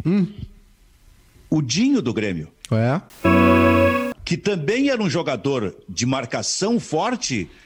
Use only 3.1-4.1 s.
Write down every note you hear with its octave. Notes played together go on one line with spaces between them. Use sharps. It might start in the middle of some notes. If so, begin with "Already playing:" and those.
F#2 B3 C#4 E4 C#5 D#7 E7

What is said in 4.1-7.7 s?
Que também era um jogador de marcação forte,